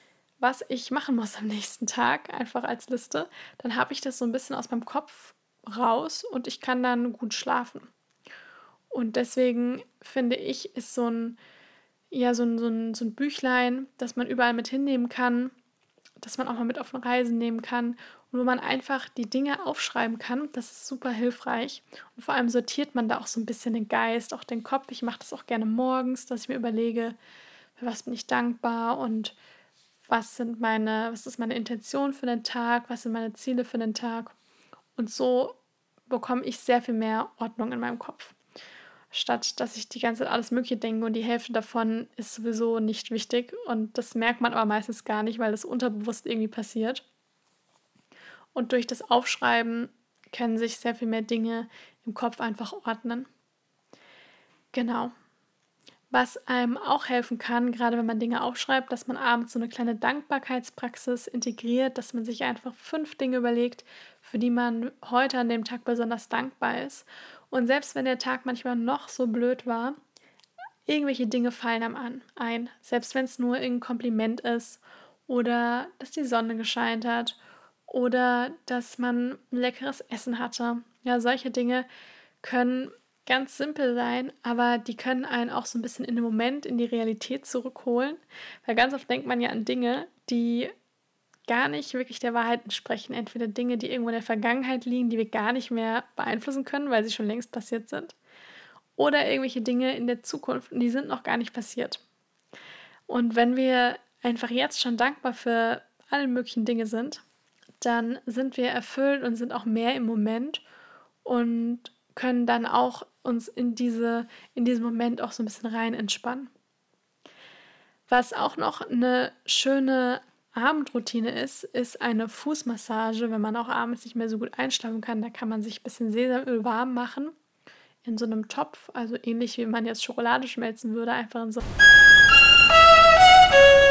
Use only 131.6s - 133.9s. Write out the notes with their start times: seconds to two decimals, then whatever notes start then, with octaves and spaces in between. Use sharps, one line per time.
131.80 G#6
132.31 F6
132.72 E5
133.19 F#5
133.53 C#5